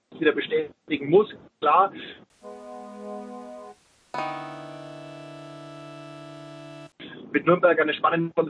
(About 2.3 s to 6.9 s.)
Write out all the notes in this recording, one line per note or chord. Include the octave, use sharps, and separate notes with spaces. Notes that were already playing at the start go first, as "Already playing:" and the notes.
G#3 B3
D3 D#3 B3 E4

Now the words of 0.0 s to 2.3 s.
wieder bestätigen muss, klar.